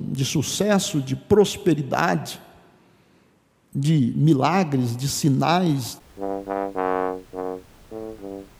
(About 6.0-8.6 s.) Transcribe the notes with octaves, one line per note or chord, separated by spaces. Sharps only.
G2
G2
F#2
F#2
A2
G2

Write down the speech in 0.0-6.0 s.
de sucesso, de prosperidade, de milagres, de sinais,